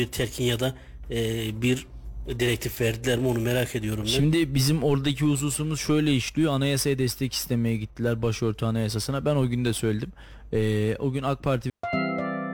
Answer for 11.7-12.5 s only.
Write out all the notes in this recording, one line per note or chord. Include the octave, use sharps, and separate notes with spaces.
F5
E3 G3 C4 E5
D5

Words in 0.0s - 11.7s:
bir telkin ya da e, bir direktif verdiler mi onu merak ediyorum ben. Şimdi bizim oradaki hususumuz şöyle işliyor. Anayasaya destek istemeye gittiler başörtü anayasasına. Ben o gün de söyledim. Ee, o gün AK Parti